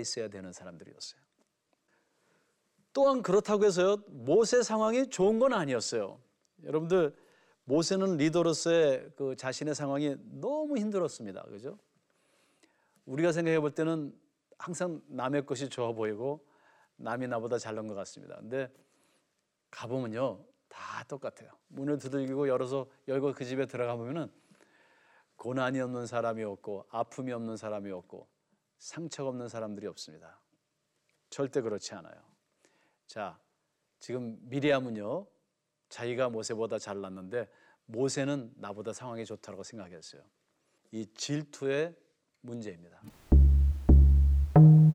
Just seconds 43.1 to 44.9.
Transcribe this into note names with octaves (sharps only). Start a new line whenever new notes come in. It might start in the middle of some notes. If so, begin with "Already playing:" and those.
C#2
C#2
D#3